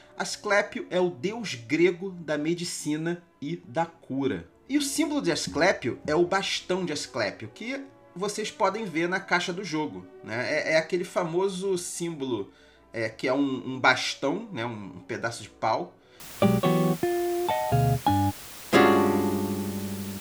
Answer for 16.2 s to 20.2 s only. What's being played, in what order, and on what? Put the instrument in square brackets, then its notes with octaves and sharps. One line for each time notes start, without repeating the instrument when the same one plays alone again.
[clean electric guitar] B1 F#3 G#3 G4 D5
E3 F#3 B3 F#4 G4 C#5
F4
D#5 F#5 A5
D2 B2 G#4 F5
G2 D4 G#5
[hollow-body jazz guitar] G2 G#3 C#4 D4 F4 F#4